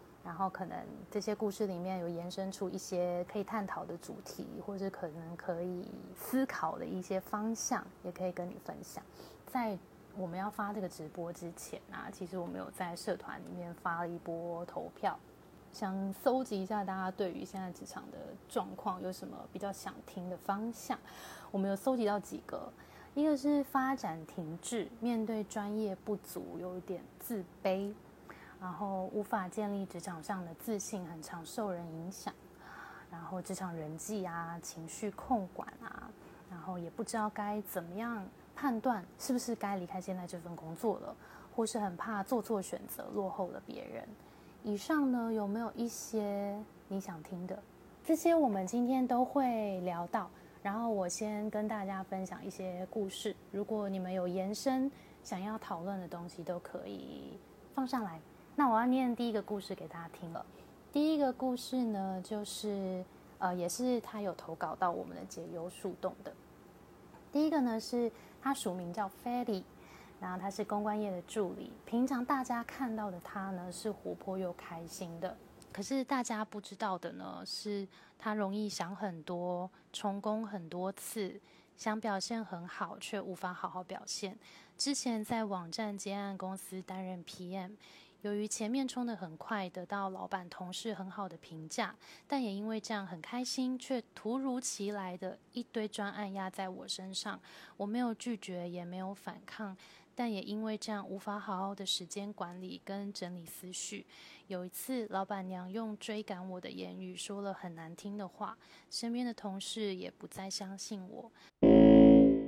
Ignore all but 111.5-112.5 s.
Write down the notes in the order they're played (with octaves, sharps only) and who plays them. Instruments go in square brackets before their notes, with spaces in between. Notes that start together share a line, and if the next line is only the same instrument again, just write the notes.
[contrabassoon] A1